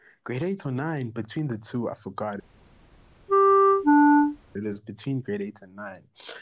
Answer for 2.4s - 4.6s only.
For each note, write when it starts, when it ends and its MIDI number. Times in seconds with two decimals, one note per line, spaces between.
3.31 3.78 67
3.86 4.28 62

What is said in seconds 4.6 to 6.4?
It is between grade eight and nine.